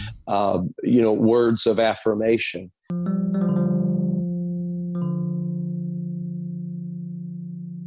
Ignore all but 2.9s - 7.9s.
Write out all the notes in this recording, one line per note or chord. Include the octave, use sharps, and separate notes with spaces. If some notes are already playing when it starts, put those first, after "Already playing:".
Already playing: F3
G3
G3
F3
D3
F3
F3
D3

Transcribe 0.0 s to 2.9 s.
Mm. um, you know words of affirmation